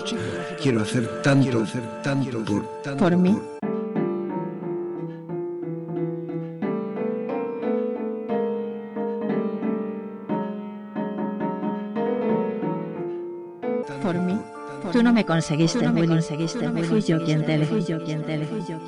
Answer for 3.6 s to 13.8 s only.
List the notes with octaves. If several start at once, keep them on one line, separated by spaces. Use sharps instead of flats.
G3 A3
F3 G3
E3 F#3
F3
E3
F3
E3
F3
E3
E3
G3 A3
A3 B3
A#3 C4
A3 B3
A3 B3
G#3 A#3
G#3 A#3
G#3
G3 A3
G3 A3
F#3 G#3
F#3 G#3
F#3 G#3
F#3 G#3
F#3 G#3
G#3 A#3
B3
A#3
A3
F#3 G#3
E3 F#3
F3
A3 B3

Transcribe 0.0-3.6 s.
Quiero hacer tanto, tanto por, por mí,